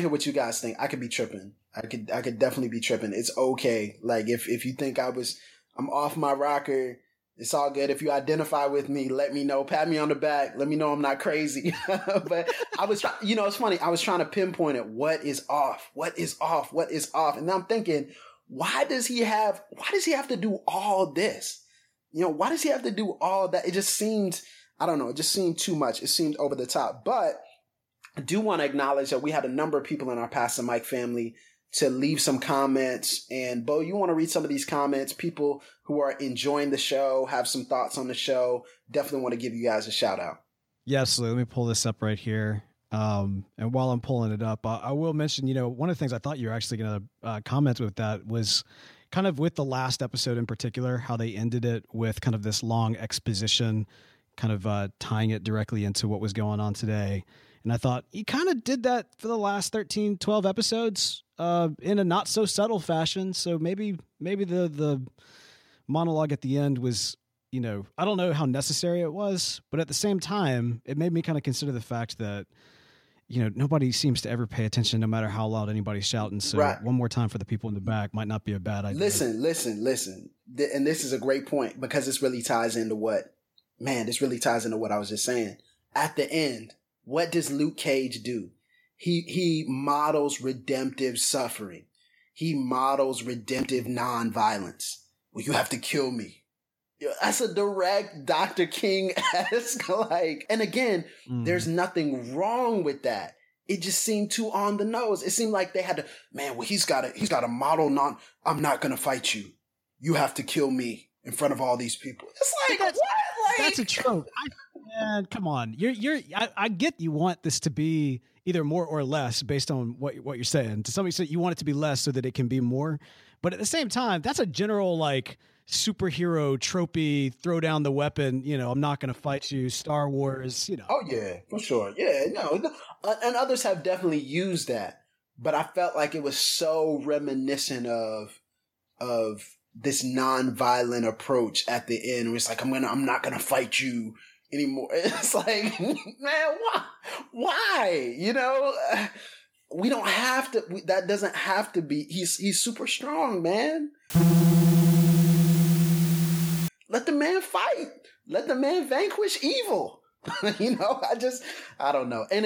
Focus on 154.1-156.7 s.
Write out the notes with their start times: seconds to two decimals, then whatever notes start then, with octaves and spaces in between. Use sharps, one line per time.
154.15 E3 F3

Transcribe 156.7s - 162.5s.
Let the man fight. Let the man vanquish evil. you know, I just, I don't know. And,